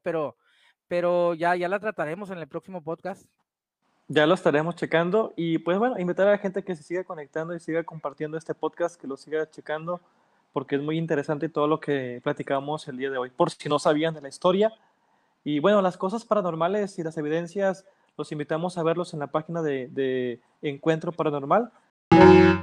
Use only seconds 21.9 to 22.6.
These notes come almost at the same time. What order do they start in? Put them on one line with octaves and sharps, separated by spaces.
E3 F#3 F#2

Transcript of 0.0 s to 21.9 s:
Pero, pero ya, ya la trataremos en el próximo podcast. Ya lo estaremos checando y pues bueno, invitar a la gente que se siga conectando y siga compartiendo este podcast, que lo siga checando porque es muy interesante todo lo que platicamos el día de hoy, por si no sabían de la historia. Y bueno, las cosas paranormales y las evidencias los invitamos a verlos en la página de, Encuentro Paranormal.